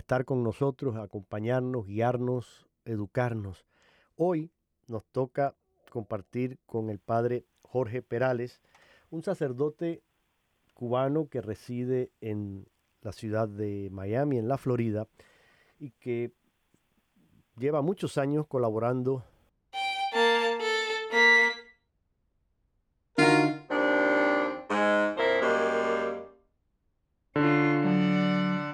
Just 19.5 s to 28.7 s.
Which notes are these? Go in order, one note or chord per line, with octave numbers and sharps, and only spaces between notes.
G5
A#3 A5
A4
A#3 B6
D3 D#4 F4 F#4 A#4
D#2 F3 C4 D4
G#2 G#3
F2 A#2 E4 A#4 C5
F#2 G3 G#3 A#3
D3 C#4 F4
F#3 D5 F#5 A5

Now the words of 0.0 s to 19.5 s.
estar con nosotros, acompañarnos, guiarnos, educarnos. Hoy nos toca compartir con el padre Jorge Perales, un sacerdote cubano que reside en la ciudad de Miami, en la Florida, y que lleva muchos años colaborando